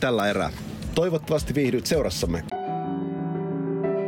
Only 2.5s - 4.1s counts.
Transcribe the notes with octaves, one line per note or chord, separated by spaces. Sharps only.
G3 F#5
E3
F#2
G3
E3
G3
C#3
G3
G3 E5